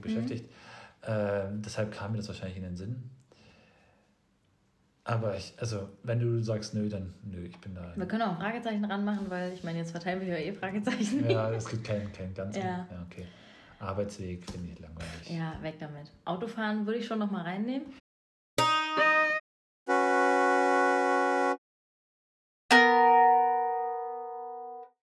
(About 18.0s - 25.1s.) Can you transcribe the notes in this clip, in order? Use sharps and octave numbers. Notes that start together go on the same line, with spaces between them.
D#4
D#5
C#4 F#4 B4
B3 A#4